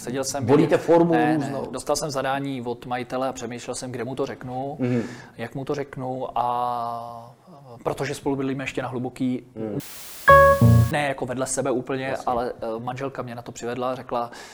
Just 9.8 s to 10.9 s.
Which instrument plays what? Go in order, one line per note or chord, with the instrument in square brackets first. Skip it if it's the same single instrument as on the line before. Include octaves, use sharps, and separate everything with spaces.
[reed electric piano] D2 C#5 C#6 G#6
F2 A#2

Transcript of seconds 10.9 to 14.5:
ne jako vedle sebe úplně, Jasně. ale uh, manželka mě na to přivedla a řekla,